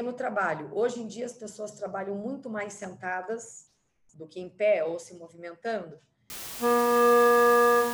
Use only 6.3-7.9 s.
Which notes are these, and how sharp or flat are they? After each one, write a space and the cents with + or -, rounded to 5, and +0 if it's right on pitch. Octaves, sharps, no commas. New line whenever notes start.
A#3 +45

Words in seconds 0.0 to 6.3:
no trabalho. Hoje em dia, as pessoas trabalham muito mais sentadas do que em pé ou se movimentando,